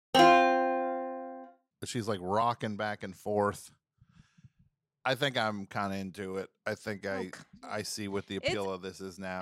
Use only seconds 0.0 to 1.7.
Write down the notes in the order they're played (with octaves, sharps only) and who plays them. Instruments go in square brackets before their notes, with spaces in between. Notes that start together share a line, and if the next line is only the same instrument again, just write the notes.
[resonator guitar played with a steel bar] C4 F4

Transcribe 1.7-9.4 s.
She's like rocking back and forth. I think I'm kind of into it. I think I I see what the appeal It's- of this is now.